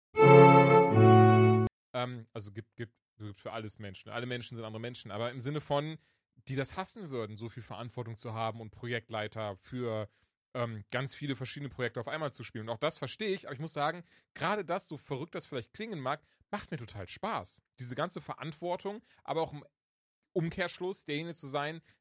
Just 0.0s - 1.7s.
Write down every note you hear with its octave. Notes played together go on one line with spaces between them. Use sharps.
C#3 F3 A4
A2 F#4